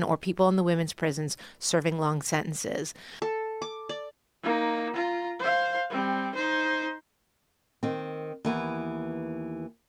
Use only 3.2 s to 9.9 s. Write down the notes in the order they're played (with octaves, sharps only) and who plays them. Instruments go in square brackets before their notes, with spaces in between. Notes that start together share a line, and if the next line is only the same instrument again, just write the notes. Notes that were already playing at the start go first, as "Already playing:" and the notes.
[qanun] A4
D6
D5
[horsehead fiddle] A#3 D#4
F4 A#5
C5 F5
G3 C4
D#4 C5
[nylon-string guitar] D#3 C4
D#2 E3 B3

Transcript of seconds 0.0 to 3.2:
or people in the women's prisons serving long sentences.